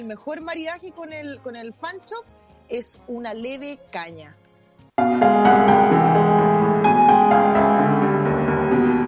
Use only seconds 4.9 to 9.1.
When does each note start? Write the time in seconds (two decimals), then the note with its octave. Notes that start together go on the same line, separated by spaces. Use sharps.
4.98 B2 F5
5.21 G#3 F5
5.45 C2 F#5
5.68 C2 G5
5.91 E3
6.15 G#3
6.38 A2
6.61 A2
6.84 B2 G#5
7.08 G#3 G5
7.31 C#2 F5
7.55 C#2 E5
7.79 D3
8.02 G3
8.25 D#2
8.48 D#2
8.71 B2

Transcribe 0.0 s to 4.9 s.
el mejor maridaje con el, con el fan shop es una leve caña.